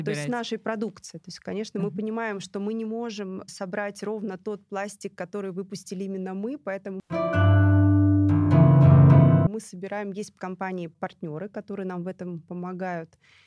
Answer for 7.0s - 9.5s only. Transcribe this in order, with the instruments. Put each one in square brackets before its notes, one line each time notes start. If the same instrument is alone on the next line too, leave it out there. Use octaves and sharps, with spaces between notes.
[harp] F3 E4 D5
G2 D4 F#6
D#1
A#2 C#3 E3 B3 C#4 E4
C#2 F#2 A2 G3
G#2 D#3 F3 B3 E4